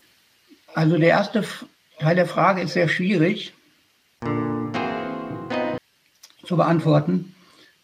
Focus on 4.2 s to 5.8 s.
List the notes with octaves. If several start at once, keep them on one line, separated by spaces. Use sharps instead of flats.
A#2 D3
E3 A#3 C4 F#4 G#4 C5
B3 C4 D#4 F4 D#5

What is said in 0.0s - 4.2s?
Also der erste Teil der Frage ist sehr schwierig